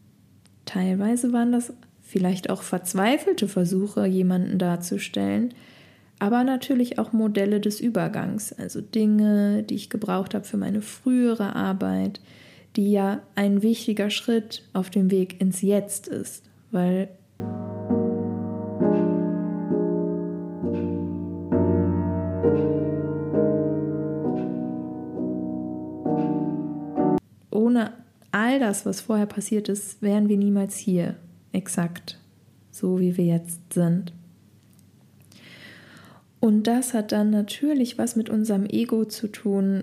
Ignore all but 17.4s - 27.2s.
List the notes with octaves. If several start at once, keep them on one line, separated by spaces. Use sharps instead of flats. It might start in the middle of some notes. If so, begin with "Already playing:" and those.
Already playing: G#2 F#3 A#3
G#2 F#3 A#3
F3 G#3 D4 G#4
F3 G#3 D4 G#4
F#2 F3 A#3 D4
F#2 F3 A#3 D4
D3 G#3 D#4 A#4
D3 G#3 D#4 A#4
B2 F#3 B3 D#4
B2 F#3 B3 D#4
D#3 F#3 A#3 D4 F#4
D#3 F#3 A#3 D4 F#4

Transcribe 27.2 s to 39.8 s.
ohne all das, was vorher passiert ist, wären wir niemals hier, exakt so wie wir jetzt sind. Und das hat dann natürlich was mit unserem Ego zu tun.